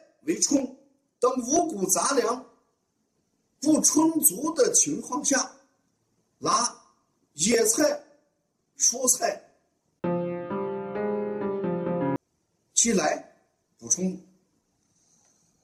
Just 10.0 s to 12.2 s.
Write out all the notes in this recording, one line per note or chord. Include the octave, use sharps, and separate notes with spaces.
F3
G3
G#3
G3
F3
F3
C#3